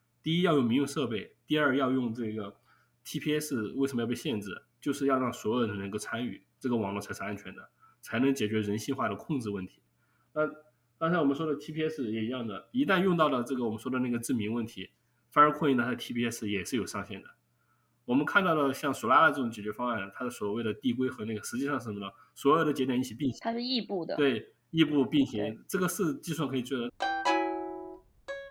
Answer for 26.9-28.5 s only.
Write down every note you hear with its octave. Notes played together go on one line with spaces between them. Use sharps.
E3 G5
F#3 E4 G#5 B5
C#5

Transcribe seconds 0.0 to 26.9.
第一要用民用设备，第二要用这个 TPS，为什么要被限制？就是要让所有人能够参与，这个网络才是安全的，才能解决人性化的控制问题。那 刚才我们说的 TPS 也一样的，一旦用到了这个我们说的那个证明问题，Filecoin 它的 TPS 也是有上限的。我们看到了像索拉拉这种解决方案，它的所谓的递归和那个实际上是什么呢？所有的节点一起并行，它是异步的，对，异步并行，这个是计算可以做的。